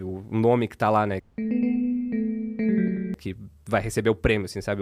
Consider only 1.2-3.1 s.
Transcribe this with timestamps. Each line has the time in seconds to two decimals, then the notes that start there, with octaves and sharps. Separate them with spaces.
1.38 A3
1.51 B3
1.63 B3
2.12 A3
2.59 A3
2.69 G3
2.78 F#3
2.87 A3
2.97 F#3